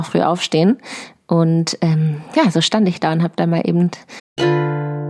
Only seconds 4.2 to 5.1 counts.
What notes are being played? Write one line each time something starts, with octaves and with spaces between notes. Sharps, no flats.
D3 F4 B4 B5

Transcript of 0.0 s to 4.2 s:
früh aufstehen. Und ähm, ja, so stand ich da und habe da mal eben